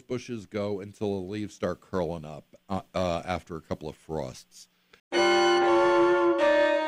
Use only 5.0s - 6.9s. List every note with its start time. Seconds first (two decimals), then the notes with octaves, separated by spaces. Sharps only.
5.13 G3 F4 F#6
5.65 A4 C#5
6.38 D#4 D5